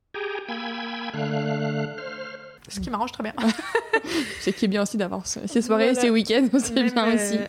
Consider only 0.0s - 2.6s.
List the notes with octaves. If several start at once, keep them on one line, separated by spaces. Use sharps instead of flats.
G4 G#4 G5 G#5 A#5
A#3 G5 G#5 B5 E6 G#6
D3 A3 F5 F#6
C5 F6